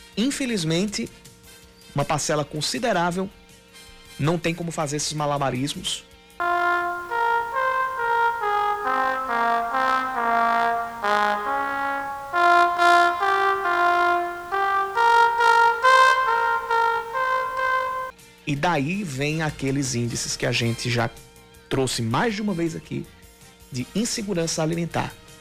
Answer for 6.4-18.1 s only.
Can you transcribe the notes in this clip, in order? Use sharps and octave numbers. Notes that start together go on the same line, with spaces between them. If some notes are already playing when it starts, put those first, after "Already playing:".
Already playing: F4
A#4
C5
A#4
G#4
C4
A#3
C4
A#3
G#3
C#4
F4
F4
G4
F4
G4
A#4
A#4
C5
A#4
A#4
C5
C5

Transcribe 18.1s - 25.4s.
E daí vem aqueles índices que a gente já trouxe mais de uma vez aqui de insegurança alimentar.